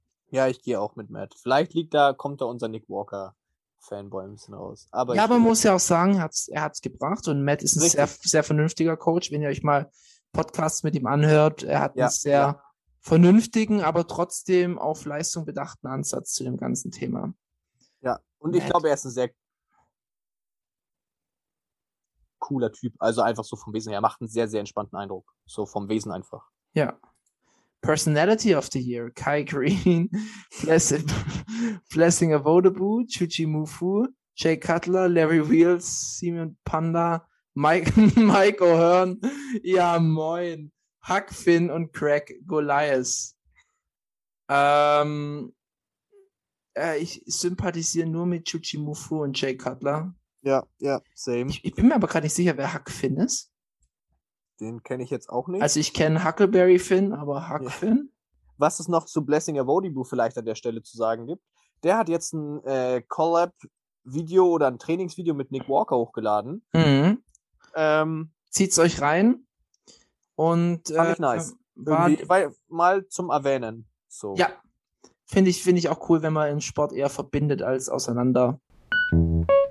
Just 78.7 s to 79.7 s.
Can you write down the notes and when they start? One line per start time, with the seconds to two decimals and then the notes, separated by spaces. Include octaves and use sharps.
78.92 F#6
79.12 E2
79.49 C#5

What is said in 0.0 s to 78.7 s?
Ja, ich gehe auch mit Matt. Vielleicht liegt da, kommt da unser Nick Walker Fanboy ein bisschen raus. Aber ja, aber man muss ja auch sagen, er hat's, er hat's gebracht und Matt ist ein Richtig. sehr, sehr vernünftiger Coach. Wenn ihr euch mal Podcasts mit ihm anhört, er hat Ja, einen sehr ja. Vernünftigen, aber trotzdem auf Leistung bedachten Ansatz zu dem ganzen Thema. Ja, und ich Matt. glaube, er ist ein sehr cooler Typ. Also einfach so vom Wesen her. Er macht einen sehr, sehr entspannten Eindruck. So vom Wesen einfach. Ja. Personality of the Year, Kai Green, Blessing, Blessing Avodabu, Chuchi Mufu, Jay Cutler, Larry Wheels, Simon Panda, Mike, Mike O'Hearn, ja moin, Huck Finn und Craig Goliath. Ähm, äh, ich sympathisiere nur mit Chuchi Mufu und Jay Cutler. Ja, ja, same. Ich, ich bin mir aber gerade nicht sicher, wer Huck Finn ist. Den kenne ich jetzt auch nicht. Also ich kenne Huckleberry Finn, aber Huck Ja. Finn? Was es noch zu Blessing Avodibu vielleicht an der Stelle zu sagen gibt. Der hat jetzt ein äh, Collab-Video oder ein Trainingsvideo mit Nick Walker hochgeladen. Mhm. Ähm, zieht's euch rein und Fand äh, ich nice. war, irgendwie, weil, mal zum Erwähnen. So. ja finde ich finde ich auch cool, wenn man im Sport eher verbindet als auseinander